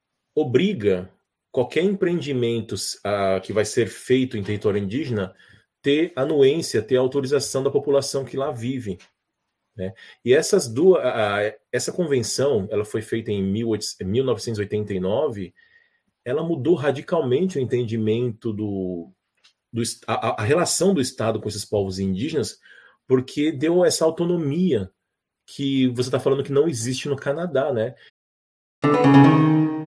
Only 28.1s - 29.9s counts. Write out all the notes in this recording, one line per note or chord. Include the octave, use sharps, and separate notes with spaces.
D3
B3
C#3
C#3
D#3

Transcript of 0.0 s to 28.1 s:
obriga qualquer empreendimento uh, que vai ser feito em território indígena ter anuência, ter autorização da população que lá vive. Né? E essas duas, a, essa convenção, ela foi feita em 1989, ela mudou radicalmente o entendimento do, do a, a relação do Estado com esses povos indígenas, porque deu essa autonomia que você está falando que não existe no Canadá, né?